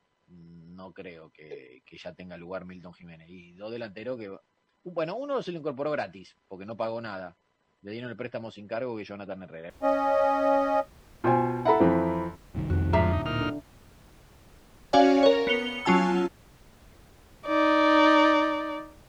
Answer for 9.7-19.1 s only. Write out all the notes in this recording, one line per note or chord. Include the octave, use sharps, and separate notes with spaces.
C#4 D#5
B2 F4 C5 G5 G#5
E4 A4 F#5 A#5 B5
F2 E3 C4
F#1 C2 D#3
F2 F#4
D1 G#2 F3 D4 E5 A#5
D#4
A#2 D#4 F6
D3
C#4 F#4 C#5 D5 F5 G#5
A#4 C#5
B3 C#7 F7 G7
F#3 C#4 F4 G#5 A5 E6
D#4 D5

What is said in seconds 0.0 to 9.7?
no creo que, que ya tenga lugar Milton Jiménez. Y dos delanteros que. Bueno, uno se lo incorporó gratis, porque no pagó nada. Le dieron el préstamo sin cargo que Jonathan Herrera.